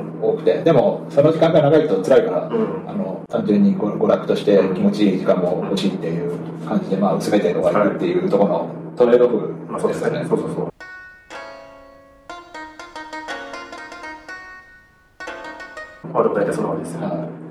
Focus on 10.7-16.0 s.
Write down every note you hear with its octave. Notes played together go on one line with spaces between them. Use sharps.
F#4
C#3 F3 A3 C#4
F4
D#4
F4
D#4
D#4
F3 A#3 C#4 F#4
F4
F4
D#4
F4
D#4
F#4
F#4
F3 A3 C#4 F4
D#4
F#4
D#5